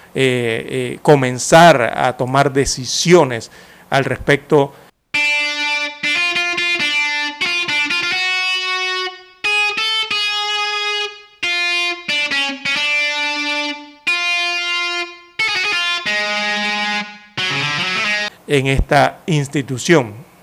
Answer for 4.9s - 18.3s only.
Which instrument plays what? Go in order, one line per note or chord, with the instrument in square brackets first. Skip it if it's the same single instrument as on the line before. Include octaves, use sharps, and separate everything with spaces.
[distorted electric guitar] D4
D4
F4
F4
F4
D4
F#4
F4
D4
F4
F4
F#4
G#4
A4
G#4
F4
D4
C#4
C#4
D4
F4
A4
G#4
F#4
G#4
F4
G#3
F#3
C#3
D3
F3
F#3
A3
G#3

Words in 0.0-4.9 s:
eh, comenzar a tomar decisiones al respecto